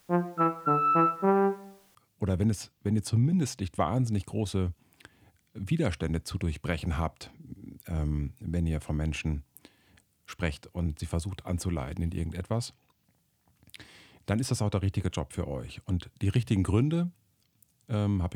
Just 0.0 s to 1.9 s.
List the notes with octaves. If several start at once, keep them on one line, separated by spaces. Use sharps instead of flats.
F3
E3 E6
D3 E6
E3
G3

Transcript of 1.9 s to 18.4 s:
oder wenn, es, wenn ihr zumindest nicht wahnsinnig große Widerstände zu durchbrechen habt, ähm, wenn ihr von Menschen sprecht und sie versucht anzuleiten in irgendetwas, dann ist das auch der richtige Job für euch. Und die richtigen Gründe ähm, habe